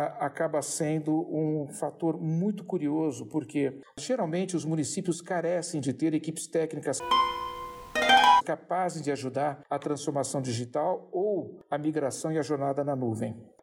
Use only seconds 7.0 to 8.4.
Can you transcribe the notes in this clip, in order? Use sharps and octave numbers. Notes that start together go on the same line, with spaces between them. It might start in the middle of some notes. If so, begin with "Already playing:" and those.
Already playing: F4 B4
C6
D#5
F5
G5
G#5
B5